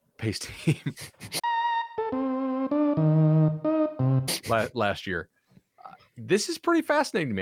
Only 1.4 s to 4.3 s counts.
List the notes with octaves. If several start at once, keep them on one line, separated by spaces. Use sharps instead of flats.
A#5
A4
C4
D4
D#3
D#4
C3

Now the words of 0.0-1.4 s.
pace team